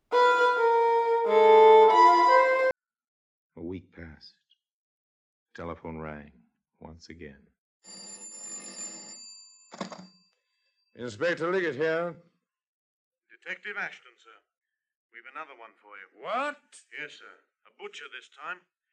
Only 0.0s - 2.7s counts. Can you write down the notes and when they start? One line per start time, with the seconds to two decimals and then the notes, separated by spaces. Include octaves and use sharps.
0.12 B4 F6
0.57 A#4
1.26 G#3 A4
1.91 F4 B5
2.30 C5